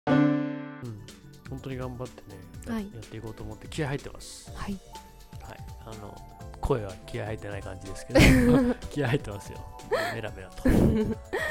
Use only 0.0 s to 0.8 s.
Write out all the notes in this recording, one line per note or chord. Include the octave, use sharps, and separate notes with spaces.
D3 C4 D4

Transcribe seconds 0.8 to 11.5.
うん本当に頑張ってね、やはい。やっていこうと思って気合入ってます。はい。はい、あの声は気合入ってない感じですけど気合入ってますよ。メラメラと。